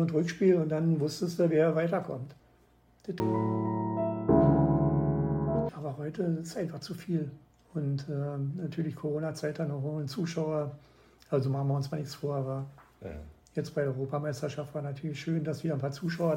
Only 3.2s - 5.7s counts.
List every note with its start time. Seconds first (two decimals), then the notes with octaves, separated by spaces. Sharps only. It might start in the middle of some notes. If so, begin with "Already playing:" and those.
Already playing: A2 F#3 A3 A#5
3.34 B5
3.65 A#5
3.97 E5
4.29 D2 C#3 E3 G#3
5.47 E5
5.54 A#3